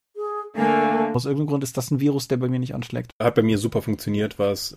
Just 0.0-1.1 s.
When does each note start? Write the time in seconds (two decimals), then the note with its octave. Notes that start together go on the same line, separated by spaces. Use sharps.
0.16 G#4
0.57 D3 A3 A#3 G#5